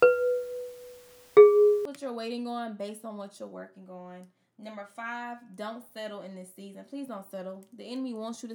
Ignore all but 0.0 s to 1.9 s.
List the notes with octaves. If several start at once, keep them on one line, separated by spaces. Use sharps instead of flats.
B4
G#4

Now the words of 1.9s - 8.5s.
what you're waiting on based on what you're working on. Number five, don't settle in this season. Please don't settle. The enemy wants you to